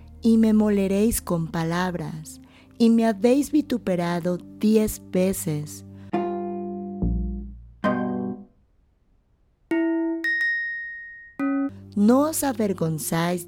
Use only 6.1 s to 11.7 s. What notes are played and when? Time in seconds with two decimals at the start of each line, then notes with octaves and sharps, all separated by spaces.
6.13 G2 F4
7.02 A#1
7.84 G2 B2 D#5 C6 G6
9.71 E4
10.24 A#6
10.41 A#6
11.40 C#4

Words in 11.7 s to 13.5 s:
¿No os avergonzáis